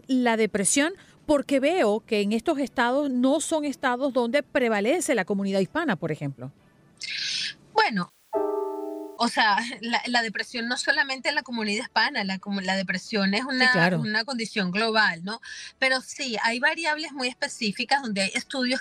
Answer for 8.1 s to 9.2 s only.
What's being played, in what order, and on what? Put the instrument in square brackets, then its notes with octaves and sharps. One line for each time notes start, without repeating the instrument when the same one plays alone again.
[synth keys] D#4 G4 G#4 E5 A5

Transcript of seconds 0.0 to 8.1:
la depresión? Porque veo que en estos estados no son estados donde prevalece la comunidad hispana, por ejemplo. Bueno,